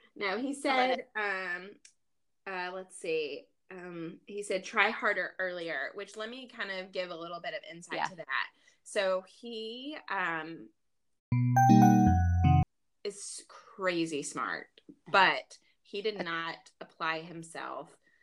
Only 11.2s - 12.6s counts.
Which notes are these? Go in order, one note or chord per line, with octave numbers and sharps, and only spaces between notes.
B2
G5
G3 A#3 D#4
F#5
F2
C3 D#3